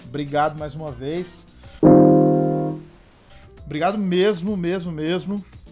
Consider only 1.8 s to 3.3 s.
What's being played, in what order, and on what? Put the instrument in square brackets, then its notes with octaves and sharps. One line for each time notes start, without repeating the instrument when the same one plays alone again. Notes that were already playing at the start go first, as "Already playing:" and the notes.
[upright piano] D#3 G3 C4 F4